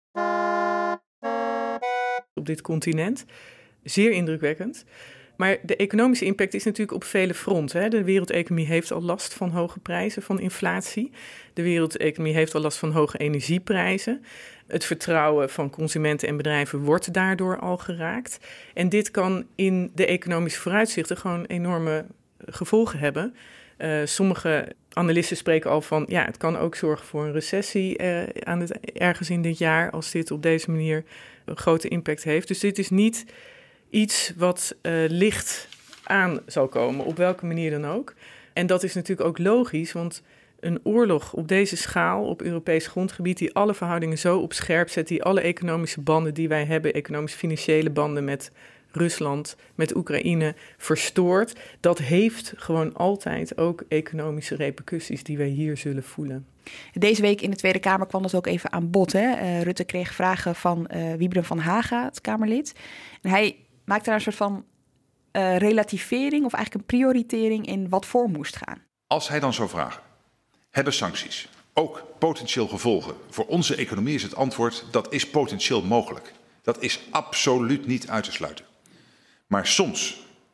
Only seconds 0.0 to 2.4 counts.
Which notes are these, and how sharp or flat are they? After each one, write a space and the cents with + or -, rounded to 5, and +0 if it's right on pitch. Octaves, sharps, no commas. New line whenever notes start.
G#3 -20 F4 +0
A#3 -15 C#4 -45 C#5 +0
B4 +0 F#5 +0